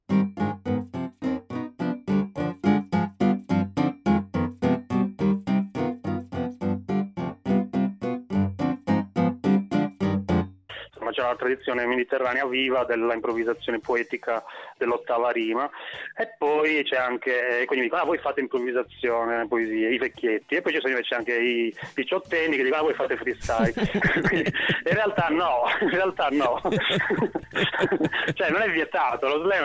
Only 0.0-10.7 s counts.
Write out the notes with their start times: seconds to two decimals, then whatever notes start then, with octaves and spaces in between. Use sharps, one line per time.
0.09 G#2 D#3 G3 C4
0.37 G#2 D#3 G#3 D4 F4
0.65 G#2 D#3 B3
0.94 C3 F3 C4
1.22 D#2 D#3 G3 C4 D#4
1.50 B2 B3 D#4
1.79 C3 F3 B3 D4
2.08 D2 D3 G3
2.35 D#2 D3 F3
2.64 D3 G#3 D4 F4
2.92 G#2 F3 G#3
3.20 D3 G3 B3 D4 F4
3.49 G2 F3 C4 F4
3.77 D3 F3 C4 D#4
4.06 F2 D#3 G#3 C4 F4
4.34 F2 D#3 B3
4.62 C3 F3 G#3 B3
4.90 B2 G3 C4
5.19 D#2 D#3 G3
5.47 C3 G3 C4 D#4
5.75 C3 D#3 B3 F4
6.04 G2 D#3 B3 F4
6.32 F2 C3 F3 B3
6.61 G2 F3 B3 F4
6.88 D3 G3 D4 F4
7.17 D2 C3 F3
7.46 C3 G3 B3 F4
7.73 C3 G3 C4 F4
8.01 B2 B3 F4
8.30 G2 D3 G3
8.59 D2 D3 F3 C4
8.87 G#2 F3 G#3 C4 D#4
9.16 G#2 F3 B3 F4
9.44 D3 G3 C4 F4
9.71 D3 F3 G#3 D4 F4
10.00 G2 D#3 G3
10.29 F2 D3 F3 G#3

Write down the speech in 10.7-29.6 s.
insomma c'è una tradizione mediterranea viva della improvvisazione poetica dell'ottava rima e poi c'è anche, quindi dicono, ah voi fate improvvisazione, poesie, i vecchietti e poi ci sono invece anche i diciottenni che dicono, ah voi fate freestyle. in realtà no, in realtà no. cioè non è vietato, lo slam